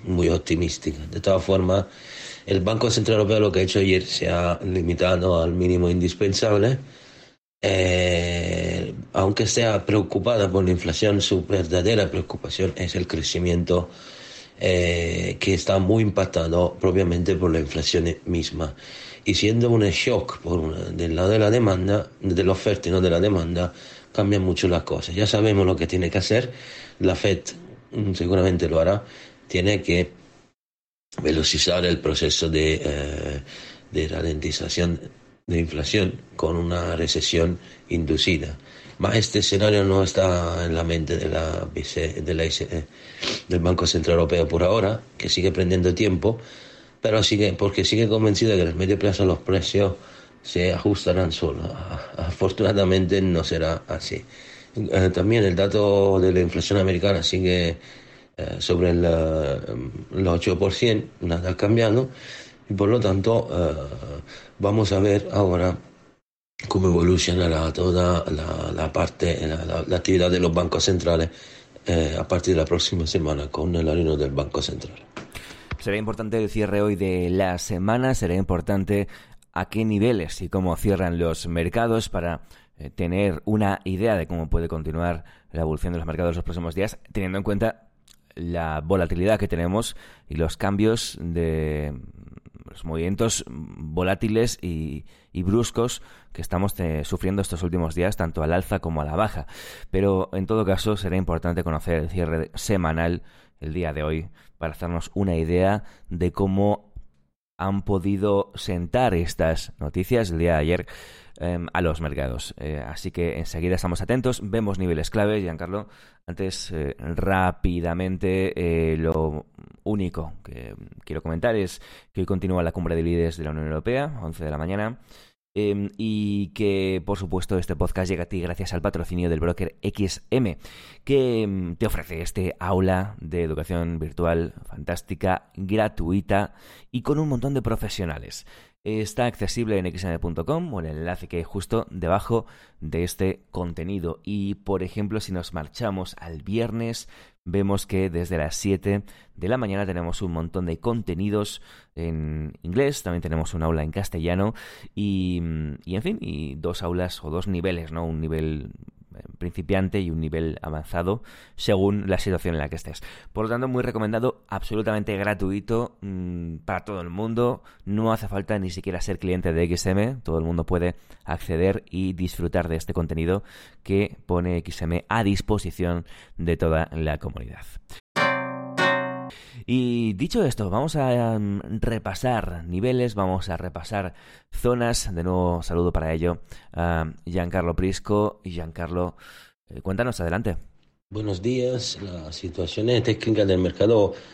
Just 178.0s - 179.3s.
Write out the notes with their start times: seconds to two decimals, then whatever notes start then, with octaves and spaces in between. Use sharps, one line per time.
178.16 C3 F#3 C4 D5
178.78 C3 F#3 C4 F#4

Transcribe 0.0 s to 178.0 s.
muy optimística. De todas formas, el Banco Central Europeo lo que ha hecho ayer se ha limitado al mínimo indispensable. Eh, aunque sea preocupada por la inflación, su verdadera preocupación es el crecimiento eh, que está muy impactado propiamente por la inflación misma. Y siendo un shock por una, del lado de la demanda, de la oferta y no de la demanda, cambian mucho las cosas. Ya sabemos lo que tiene que hacer. La Fed mm, seguramente lo hará. Tiene que velocizar el proceso de, eh, de ralentización de inflación con una recesión inducida. Mas este escenario no está en la mente de la, de la, del Banco Central Europeo por ahora, que sigue prendiendo tiempo, pero sigue, porque sigue convencido de que en el medio plazo los precios se ajustarán solos. Afortunadamente no será así. Eh, también el dato de la inflación americana sigue eh, sobre el, el 8%, nada cambiando, y por lo tanto eh, vamos a ver ahora cómo evolucionará toda la, la parte, la, la, actividad de los bancos centrales a partir de la próxima semana con el arino del Banco Central. Será importante el cierre hoy de la semana, será importante a qué niveles y cómo cierran los mercados para eh, tener una idea de cómo puede continuar la evolución de los mercados los próximos días, teniendo en cuenta la volatilidad que tenemos y los cambios de los movimientos volátiles y, y bruscos que estamos eh, sufriendo estos últimos días, tanto al alza como a la baja. Pero en todo caso será importante conocer el cierre semanal el día de hoy para hacernos una idea de cómo han podido sentar estas noticias el día de ayer eh, a los mercados. Eh, así que enseguida estamos atentos, vemos niveles clave, Giancarlo. Antes, eh, rápidamente, eh, lo único que quiero comentar es que hoy continúa la cumbre de líderes de la Unión Europea, 11 de la mañana. Eh, y que, por supuesto, este podcast llega a ti gracias al patrocinio del broker XM, que eh, te ofrece este aula de educación virtual fantástica, gratuita y con un montón de profesionales. Está accesible en xm.com o en el enlace que hay justo debajo de este contenido. Y por ejemplo, si nos marchamos al viernes, vemos que desde las 7 de la mañana tenemos un montón de contenidos en inglés, también tenemos un aula en castellano y, y en fin, y dos aulas o dos niveles, ¿no? Un nivel principiante y un nivel avanzado según la situación en la que estés. Por lo tanto, muy recomendado, absolutamente gratuito mmm, para todo el mundo. No hace falta ni siquiera ser cliente de XM, todo el mundo puede acceder y disfrutar de este contenido que pone XM a disposición de toda la comunidad.